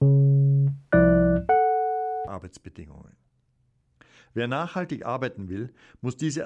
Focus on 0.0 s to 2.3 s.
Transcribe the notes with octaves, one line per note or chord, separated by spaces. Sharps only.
C#3
C2 F3 E4 D5 F#6
A4 F#5